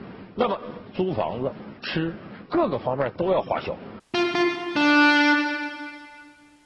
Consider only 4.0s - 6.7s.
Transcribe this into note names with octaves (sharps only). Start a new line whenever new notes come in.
F4
F4
D4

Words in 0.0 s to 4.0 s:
那么租房子、吃各个方面都要花销。